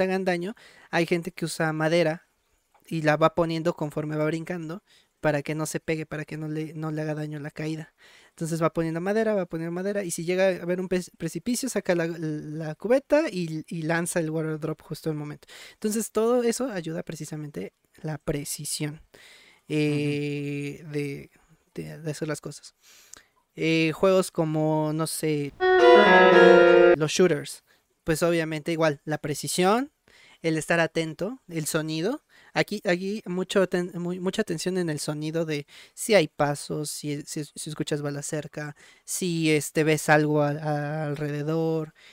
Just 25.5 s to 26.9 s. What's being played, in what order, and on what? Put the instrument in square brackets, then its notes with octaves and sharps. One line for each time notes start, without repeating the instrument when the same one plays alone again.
[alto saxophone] F#4
[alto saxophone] F4 [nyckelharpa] B4
[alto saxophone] G#3
F#3
[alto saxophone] F3 [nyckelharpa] A#4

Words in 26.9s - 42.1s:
los shooters, pues obviamente igual, la precisión, el estar atento, el sonido. Aquí, aquí mucho mu- mucha atención en el sonido de si hay pasos, si, si, si escuchas balas cerca, si este, ves algo a- a- alrededor,